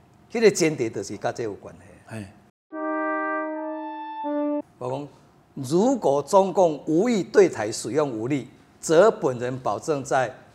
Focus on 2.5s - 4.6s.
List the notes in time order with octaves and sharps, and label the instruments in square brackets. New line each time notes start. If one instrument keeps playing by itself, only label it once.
[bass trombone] D#4 [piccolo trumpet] G4
[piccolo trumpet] A5
[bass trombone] D4